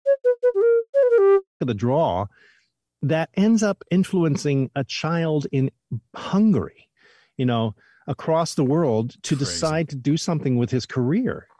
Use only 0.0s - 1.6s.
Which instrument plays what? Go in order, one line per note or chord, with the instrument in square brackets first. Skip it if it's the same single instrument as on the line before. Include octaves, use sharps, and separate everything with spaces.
[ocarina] C#5
B4
B4
G4
A#4
C#5
B4
A#4
G4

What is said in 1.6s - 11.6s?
of the draw, that ends up influencing a child in Hungary, you know, across the world to decide to do something with his career.